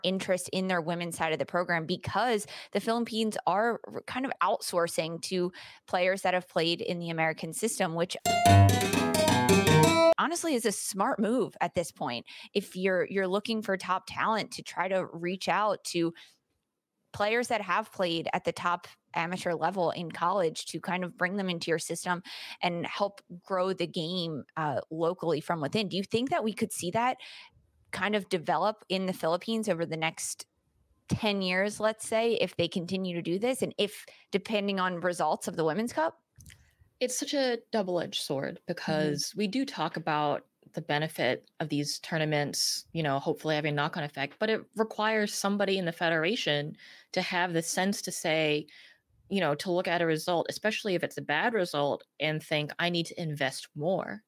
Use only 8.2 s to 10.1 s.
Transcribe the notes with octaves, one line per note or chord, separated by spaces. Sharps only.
F5
G2
B3
G3
E2
D#4
B2
G3
D#3
E4